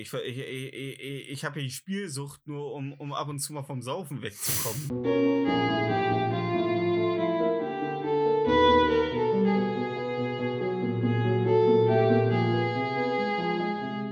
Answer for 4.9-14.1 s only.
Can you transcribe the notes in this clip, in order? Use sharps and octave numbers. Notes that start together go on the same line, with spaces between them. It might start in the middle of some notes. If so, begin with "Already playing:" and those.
Already playing: B2
C#4 A#4
C#4
A#1 G#4
A2
A#1 G4
A#1
F3 F4
A2
F3
A3
F3 E4
A#3
D3 G4
D3
D3 A4
A#3
D#2 B4
D#2
B3 A#4
B2
A4
G3
G#4
B2
B2
B3
B2
B2
F#3 G#4
A#2
A#2 G#4
F#3
F#3 A4
A#2
A3 G4
A#2
F3 G#4
B3
C3
B3
G#3
F3
G#3
C3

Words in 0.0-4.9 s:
Ich, ich, ich, ich, ich habe ja die Spielsucht nur, um, um ab und zu mal vom Saufen wegzukommen.